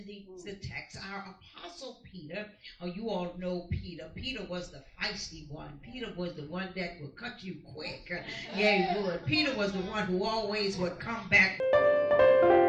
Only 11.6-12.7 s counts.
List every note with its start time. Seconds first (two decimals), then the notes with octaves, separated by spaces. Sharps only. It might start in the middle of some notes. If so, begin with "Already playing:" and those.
Already playing: C5
11.73 D5
12.11 D5
12.19 C5
12.42 F4
12.50 G4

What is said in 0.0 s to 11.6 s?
the, the text, our apostle Peter, oh, you all know Peter. Peter was the feisty one. Peter was the one that would cut you quick. Yeah, he would. Peter was the one who always would come back